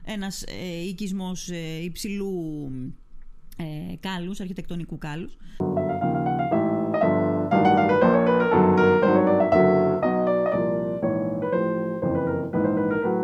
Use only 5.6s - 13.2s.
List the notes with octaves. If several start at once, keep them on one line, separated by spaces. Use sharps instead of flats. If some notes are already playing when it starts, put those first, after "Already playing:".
Already playing: G1 F#2 D3 F#3
E5
F5
D#2 C#3 F3 F5
F5
F#5
F5
A1 G#2 E3 E5
D#5
G1 G2 D3 F3 E5
A1 G2 D#3 F#3 F5
F#5
F5
B4
A#1 A#2 F3 C5
C#5
B4
A#4
G1 F#2 D#3 F#3 A4
A#4
G#1 G2 D#3 F#3 C5
C#5
D5
E5
F#1 F#2 D3 F#3 E5
B1 B2 F#3 D#5
D5
D#5
C2 A#2 F3 D5
A#1 G#2 E3 C#5
B4
A1 A2 F3 C5
F#1 F2 C#3 E3 C5
B4
A#4
A#1 G#2 E3 B4
C5
B4
A#4
A2 F#3 B4